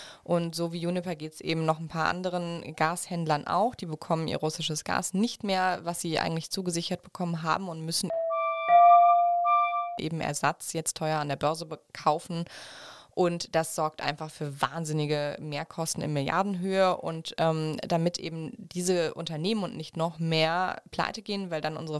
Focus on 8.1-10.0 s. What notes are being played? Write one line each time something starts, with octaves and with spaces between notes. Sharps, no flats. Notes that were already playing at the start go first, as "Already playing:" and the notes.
Already playing: E5
D6
F5
D6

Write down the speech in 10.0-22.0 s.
eben Ersatz jetzt teuer an der Börse kaufen. Und das sorgt einfach für wahnsinnige Mehrkosten in Milliardenhöhe. Und ähm, damit eben diese Unternehmen und nicht noch mehr pleite gehen, weil dann unsere